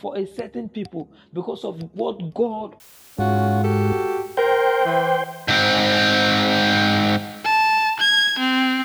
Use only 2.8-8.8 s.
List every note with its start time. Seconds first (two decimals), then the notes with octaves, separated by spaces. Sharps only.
3.19 G#2 C#4 F4 F#4
3.63 F#4 G4 A4
4.37 A#4 C5 G5
4.86 E3
5.48 G#2 C4
7.45 A5
8.00 G#6
8.39 C4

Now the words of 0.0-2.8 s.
for a certain people, because of what God